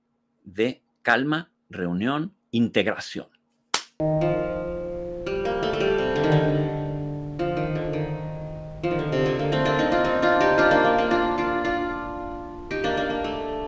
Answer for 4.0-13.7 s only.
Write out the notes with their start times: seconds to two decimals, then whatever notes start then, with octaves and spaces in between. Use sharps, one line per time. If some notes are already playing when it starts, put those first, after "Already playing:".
Already playing: D#3
4.21 F3
5.26 G3
5.45 A#3
5.63 A3
5.73 A3
5.80 G3
5.98 C3
6.16 D3
6.24 D#3
6.32 D3
7.39 F3
7.57 D#3
7.75 D3
7.93 D#3
8.84 F3
8.91 D#3
8.99 D3
9.12 C3
9.26 D3
9.39 A#3
9.52 A3 C4
9.65 A#3 D4
9.78 C4 D#4
9.92 D4 F4
10.05 C4 D#4
10.22 D4 F4
10.40 D#4 G4
10.58 D4 F4
10.71 A#3 D4
10.84 A#3
10.98 A#3 D4
11.11 D4 F4
11.38 D4 F4
11.65 D4 F4
12.71 D#4 G4
12.84 A#3 D4
12.97 A#3 D4
13.10 A#3
13.24 A3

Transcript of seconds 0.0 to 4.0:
de calma reunión, integración.